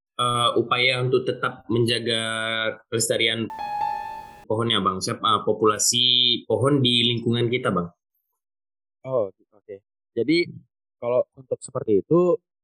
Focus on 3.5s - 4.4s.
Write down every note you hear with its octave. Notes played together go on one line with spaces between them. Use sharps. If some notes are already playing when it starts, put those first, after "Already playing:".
Already playing: A5
G#5
A5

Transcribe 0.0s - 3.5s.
uh, upaya untuk tetap menjaga kelestarian